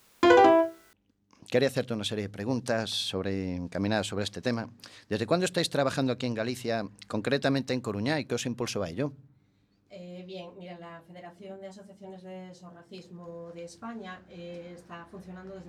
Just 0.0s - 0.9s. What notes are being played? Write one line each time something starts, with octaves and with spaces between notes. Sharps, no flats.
F4
B4
G4
E4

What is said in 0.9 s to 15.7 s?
quería hacerte una serie de preguntas sobre, encaminadas sobre este tema. ¿Desde cuándo estáis trabajando aquí en Galicia, concretamente en Coruñá, y qué os impulsó a ello? Eh, bien, mira, la Federación de Asociaciones de Sorracismo de España eh, está funcionando desde